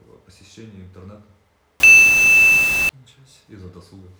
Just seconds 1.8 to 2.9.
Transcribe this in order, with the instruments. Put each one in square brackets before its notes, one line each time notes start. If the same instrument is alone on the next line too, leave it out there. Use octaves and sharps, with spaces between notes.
[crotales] E7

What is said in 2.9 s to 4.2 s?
Из-за досуга.